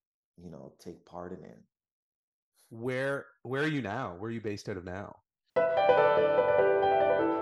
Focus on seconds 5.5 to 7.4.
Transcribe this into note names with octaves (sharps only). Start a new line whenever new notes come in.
B4 E5
D5 G5
B4
A4 D5
A4 D5
B4
D5
G4 B4
G5
E5
D5
B4
E4 A4